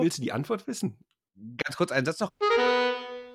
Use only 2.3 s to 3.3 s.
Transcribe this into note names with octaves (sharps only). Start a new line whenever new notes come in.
G#4
A#4
B3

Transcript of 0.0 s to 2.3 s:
Willst du die Antwort wissen? Ganz kurz einen Satz noch.